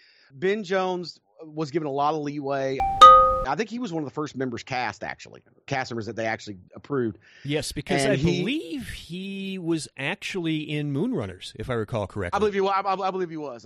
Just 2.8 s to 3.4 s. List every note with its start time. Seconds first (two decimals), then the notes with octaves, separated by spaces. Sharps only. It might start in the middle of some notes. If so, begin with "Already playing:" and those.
Already playing: G5
3.01 C5 D#6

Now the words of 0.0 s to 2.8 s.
Ben Jones was given a lot of leeway.